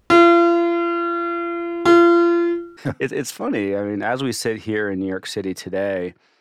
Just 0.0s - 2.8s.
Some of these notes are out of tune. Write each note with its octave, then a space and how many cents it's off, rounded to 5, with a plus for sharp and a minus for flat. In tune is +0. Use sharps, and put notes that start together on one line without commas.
F4 -40
F4 -35